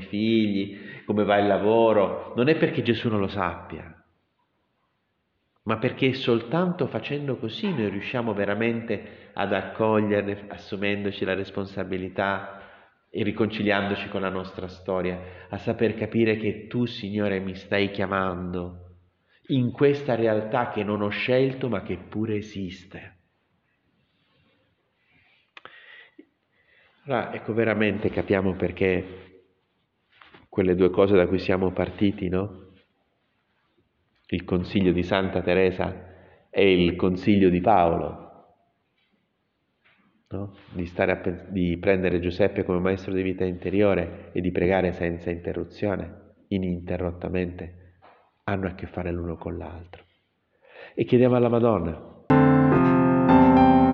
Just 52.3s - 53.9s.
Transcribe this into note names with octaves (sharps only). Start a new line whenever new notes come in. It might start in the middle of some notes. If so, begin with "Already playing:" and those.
Already playing: F2 D3 A3 C4 A5
C3 F3 C4
E2 C3 G3 C4 A5
G5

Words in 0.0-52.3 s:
figli, come va il lavoro, non è perché Gesù non lo sappia, ma perché soltanto facendo così noi riusciamo veramente ad accoglierne, assumendoci la responsabilità e riconciliandoci con la nostra storia, a saper capire che tu, Signore, mi stai chiamando in questa realtà che non ho scelto ma che pure esiste. Allora, ecco veramente capiamo perché quelle due cose da cui siamo partiti, no? Il consiglio di Santa Teresa e il consiglio di Paolo, no? di, a, di prendere Giuseppe come maestro di vita interiore e di pregare senza interruzione, ininterrottamente, hanno a che fare l'uno con l'altro. E chiediamo alla Madonna